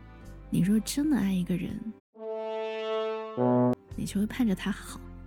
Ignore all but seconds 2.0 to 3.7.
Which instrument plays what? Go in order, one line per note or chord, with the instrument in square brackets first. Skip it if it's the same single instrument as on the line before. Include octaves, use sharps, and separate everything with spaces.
[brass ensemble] A3
[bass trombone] B2 [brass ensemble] B4 C#5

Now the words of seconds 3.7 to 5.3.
你就会盼着他好，